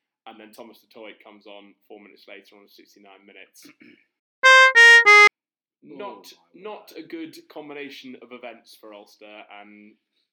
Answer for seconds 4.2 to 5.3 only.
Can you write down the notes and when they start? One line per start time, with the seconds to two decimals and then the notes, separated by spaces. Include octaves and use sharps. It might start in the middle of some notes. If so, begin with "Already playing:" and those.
4.44 C5
4.75 A#4
5.06 G#4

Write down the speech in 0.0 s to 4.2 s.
and then Thomas Toit comes on four minutes later on 69 minutes.